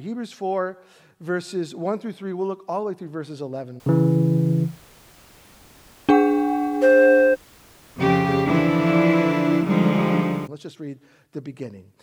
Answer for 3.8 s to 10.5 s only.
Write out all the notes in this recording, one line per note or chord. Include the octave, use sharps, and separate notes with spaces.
C#3 E3
D4 G#4 F#5
C5
F2 C#3 G4
D3 E3 F3 D4 E4
D3 F3 G3 G#3 D#4